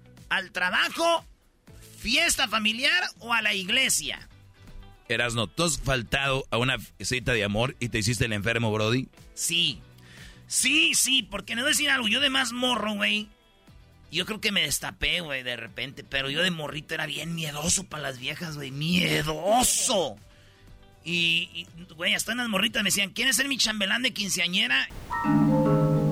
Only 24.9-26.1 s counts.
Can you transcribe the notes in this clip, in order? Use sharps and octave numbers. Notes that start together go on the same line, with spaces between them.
A#5 B5 D6 E6 A#6
D#3 G#3 A3 C#4 D4
C5 A5
D3 D#3 B3 G#4 C#6 E6
G#3 A#4